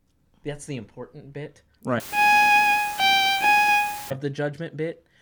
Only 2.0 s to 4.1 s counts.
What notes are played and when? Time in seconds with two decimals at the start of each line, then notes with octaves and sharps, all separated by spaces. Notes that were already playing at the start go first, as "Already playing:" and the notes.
2.15 G#5
3.00 G5
3.42 G#5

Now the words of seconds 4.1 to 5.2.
of the judgment bit.